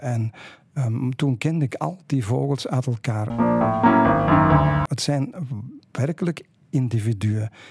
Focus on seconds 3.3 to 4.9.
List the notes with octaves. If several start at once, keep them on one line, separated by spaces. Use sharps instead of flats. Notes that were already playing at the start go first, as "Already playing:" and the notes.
Already playing: A#2
F3 A#3 D4
A2
F#3 A#3 C#4 E4
G#1
F#2 D#3
D2